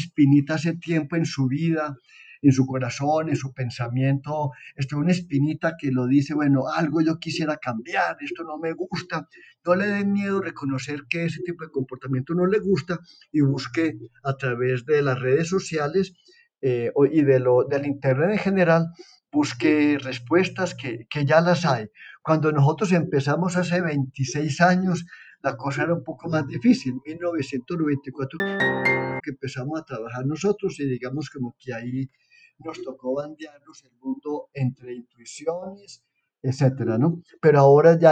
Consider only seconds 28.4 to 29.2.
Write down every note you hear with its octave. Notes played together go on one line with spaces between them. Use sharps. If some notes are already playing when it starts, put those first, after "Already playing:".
Already playing: G3 A6
C3 A#6
C3 C7